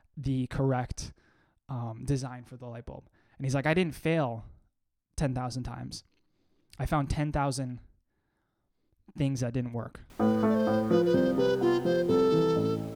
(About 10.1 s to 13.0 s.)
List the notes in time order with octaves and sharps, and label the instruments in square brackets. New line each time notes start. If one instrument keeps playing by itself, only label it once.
[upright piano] A2 [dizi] B4
[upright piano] A3
[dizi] D5
C5
[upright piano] A2
[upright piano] F3 [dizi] B4
[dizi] B4
[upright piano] C2 [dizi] C5
[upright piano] C3 [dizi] B4
[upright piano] B3 [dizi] F4
[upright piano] F3 [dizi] C5
[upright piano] C2 [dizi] A4
[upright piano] E3
A1